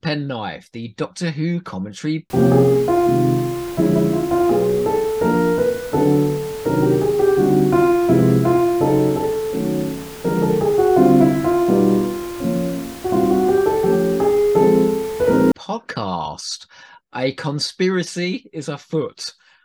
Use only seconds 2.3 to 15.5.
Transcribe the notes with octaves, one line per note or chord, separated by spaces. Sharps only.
C3 F3 A#3 C#4 G4
G#4
F4
C3 D#3 G#3
D3 F3 G#3 C#4 E4
E4
F4
F4
B2 F#3 B3 G#4
A4
F3 A#3 D4 A#4
B4
D3 F#3 B3 D4 A4
C3 D#3 F#3 B3 D4 A#4
G4
G#4
G4
D3 G3 C4 D#4 F#4
F4
C3 F3 G#3 B3 E4
F4
C#3 F#3 B3 D#4 A4
A4
D#3 F#3 A3 C#4
D3 F3 G#3 B3 A#4
A4
G#4
F#4
D3 G3 C4 F4
E4
F4
B2 G3 B3 D#4
F3 A#3 C#4
F#4
A#2 G3 C4 D#4 F4
F#4
G4
A4
F3 A3 C#4 G4
G#4
F3 G#3 C4 A4
B4
A#2 F3 G#3 C4 D#4 A#4